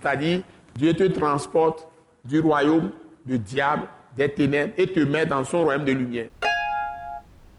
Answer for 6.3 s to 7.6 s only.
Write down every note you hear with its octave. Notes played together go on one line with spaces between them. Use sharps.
F5 G#5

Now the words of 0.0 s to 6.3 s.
C'est-à-dire, Dieu te transporte du royaume du diable des ténèbres et te met dans son royaume de lumière.